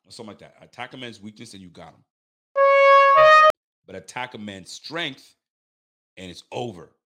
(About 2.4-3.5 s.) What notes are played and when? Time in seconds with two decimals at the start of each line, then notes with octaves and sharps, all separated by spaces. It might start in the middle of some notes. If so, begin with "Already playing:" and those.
2.58 C#5
3.17 D#5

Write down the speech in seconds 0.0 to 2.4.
Or something like that. Attack a man's weakness and you got him.